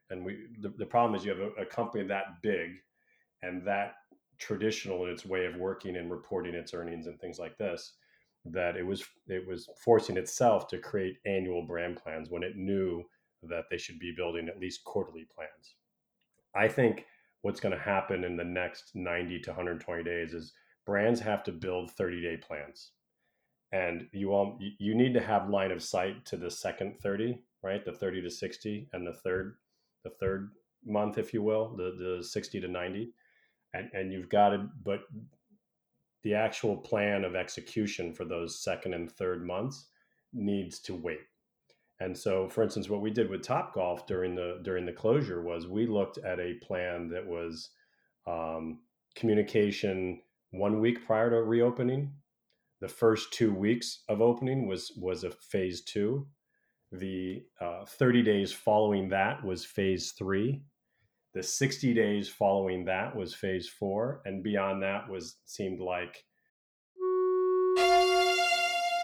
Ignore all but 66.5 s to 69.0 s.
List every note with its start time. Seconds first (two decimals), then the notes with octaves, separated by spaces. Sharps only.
66.98 F#4
67.76 F5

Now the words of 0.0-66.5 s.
And we the, the problem is you have a, a, company that big and that traditional in its way of working and reporting its earnings and things like this that it was it was forcing itself to create annual brand plans when it knew that they should be building at least quarterly plans. I think what's going to happen in the next 90 to 120 days is brands have to build 30 day plans. And you all you need to have line of sight to the second 30 right? The 30 to 60 and the third the third month if you will the the 60 to 90 and and you've got to but the actual plan of execution for those second and third months needs to wait and so for instance what we did with top golf during the during the closure was we looked at a plan that was um, communication one week prior to reopening the first two weeks of opening was was a phase two. The uh, 30 days following that was phase three. The 60 days following that was phase four, and beyond that was seemed like